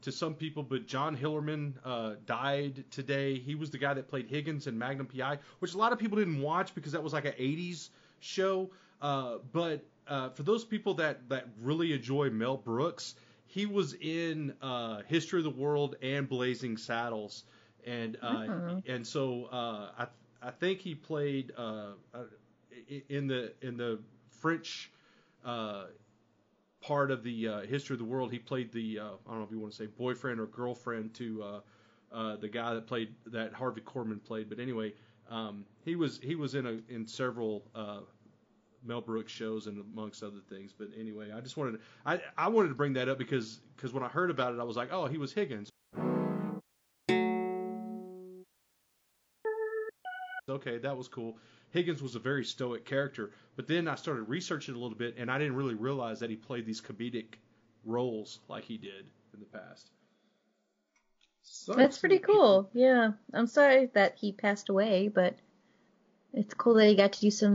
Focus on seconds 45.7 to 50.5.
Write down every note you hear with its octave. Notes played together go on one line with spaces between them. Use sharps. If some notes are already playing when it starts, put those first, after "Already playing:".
D#3 F#3 G#3 A3 B3
F#3 A3 F#4
A4
F#5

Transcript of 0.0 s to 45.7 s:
to some people, but John Hillerman uh, died today. He was the guy that played Higgins in Magnum PI, which a lot of people didn't watch because that was like an '80s show. Uh, but uh, for those people that that really enjoy Mel Brooks, he was in uh, History of the World and Blazing Saddles, and uh, Mhm. and so uh, I I think he played uh, uh, in the in the French uh, part of the uh, history of the world. He played the uh, I don't know if you want to say boyfriend or girlfriend to uh, uh, the guy that played that Harvey Korman played. But anyway, um, he was he was in a in several uh, Mel Brooks shows and amongst other things. But anyway, I just wanted to, I I wanted to bring that up because because when I heard about it, I was like, oh, he was Higgins.